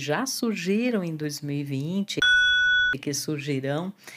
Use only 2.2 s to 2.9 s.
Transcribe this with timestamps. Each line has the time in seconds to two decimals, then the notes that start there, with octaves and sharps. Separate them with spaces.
2.22 F#6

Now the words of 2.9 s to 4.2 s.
e que surgirão